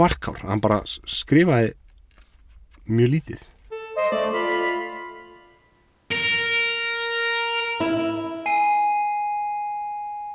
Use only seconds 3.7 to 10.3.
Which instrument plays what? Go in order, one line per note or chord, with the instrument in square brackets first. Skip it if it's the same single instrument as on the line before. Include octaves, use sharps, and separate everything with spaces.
[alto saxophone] A4
[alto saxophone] C5 [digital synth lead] D#5
[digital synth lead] A3 [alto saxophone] D5
[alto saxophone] F4 [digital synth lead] B5
[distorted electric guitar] A#4
[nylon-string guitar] E4
[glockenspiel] G#5 C7 D#7